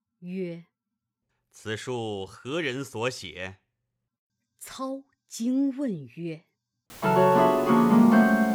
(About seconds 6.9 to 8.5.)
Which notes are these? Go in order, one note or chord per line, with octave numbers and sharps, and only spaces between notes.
C#3 E3 F#3 A4 A5 F6
F#4 C#5
B3 D4 F4 G#4 E5 B5
D3 F3 A#3 C#4 F#4 G#4
G3 G#3 A#3
A3 C#4 C5 F#5 G6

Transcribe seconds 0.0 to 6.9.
曰：“此书何人所写？”操惊问曰